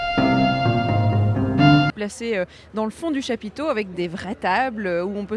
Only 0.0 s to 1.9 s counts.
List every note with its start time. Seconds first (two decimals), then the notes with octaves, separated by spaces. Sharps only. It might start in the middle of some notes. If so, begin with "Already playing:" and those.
Already playing: F5
0.17 C2 C3
0.65 A#2
0.88 G#2
1.13 G#2
1.35 C2 C3
1.59 D2 D3 F5